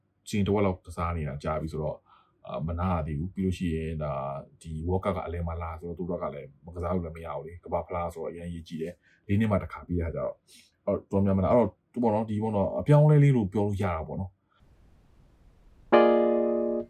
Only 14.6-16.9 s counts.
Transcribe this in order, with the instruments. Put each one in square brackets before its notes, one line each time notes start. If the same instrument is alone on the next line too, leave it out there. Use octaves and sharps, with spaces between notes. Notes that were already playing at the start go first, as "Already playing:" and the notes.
[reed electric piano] A#3 F4 G#4 D5 D#5